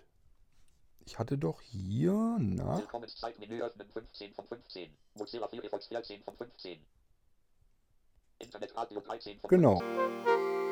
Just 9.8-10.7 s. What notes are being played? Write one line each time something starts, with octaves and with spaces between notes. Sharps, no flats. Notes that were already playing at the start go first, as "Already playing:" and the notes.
Already playing: A#2 G3 A#3 F4
C5
F3 A#3 G4 A#4